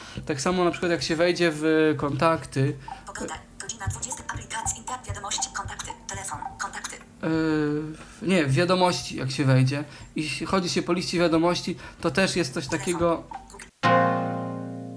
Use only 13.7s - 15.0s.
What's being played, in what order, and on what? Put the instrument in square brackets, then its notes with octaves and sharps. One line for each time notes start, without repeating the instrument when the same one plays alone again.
[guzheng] A#2 F3 G#3 C4 F4 F#4